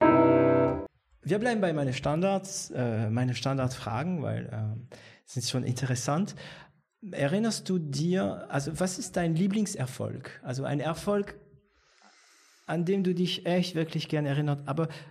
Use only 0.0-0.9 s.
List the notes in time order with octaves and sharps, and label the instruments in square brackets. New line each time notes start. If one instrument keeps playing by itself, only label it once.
[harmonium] G2 C3 [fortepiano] D#4 E4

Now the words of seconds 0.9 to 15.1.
wir bleiben bei meinen Standards, äh, meine Standardfragen, weil äh, sind schon interessant. Erinnerst du dir, also was ist dein Lieblingserfolg? Also ein Erfolg, an dem du dich echt wirklich gern erinnert, aber